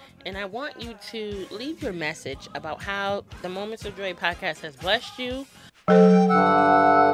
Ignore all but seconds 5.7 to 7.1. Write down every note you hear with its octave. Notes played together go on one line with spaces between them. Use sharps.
F#3 A4 C5 G5
G2 D3 F#5 E6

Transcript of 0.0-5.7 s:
And I want you to leave your message about how the Moments of Joy podcast has blessed you.